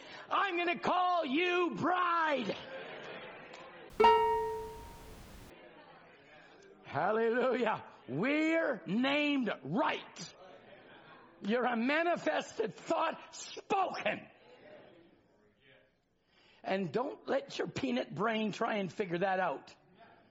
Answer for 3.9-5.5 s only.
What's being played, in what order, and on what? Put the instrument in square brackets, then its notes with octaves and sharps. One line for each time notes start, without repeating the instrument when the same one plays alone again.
[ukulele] A4 A#5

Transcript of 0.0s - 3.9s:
I'm going to call you bride.